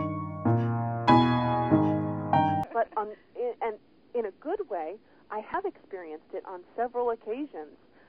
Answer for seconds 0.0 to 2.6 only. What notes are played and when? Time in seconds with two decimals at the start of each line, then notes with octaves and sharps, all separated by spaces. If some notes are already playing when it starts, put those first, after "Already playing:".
Already playing: G2 D#3 C#6
0.45 A#2
1.08 E2 B2 G#5 B5
1.70 G#2 D#3
2.33 G2 D#3 G5 A#5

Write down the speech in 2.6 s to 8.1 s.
but on in, and in a good way, I have experienced it on several occasions.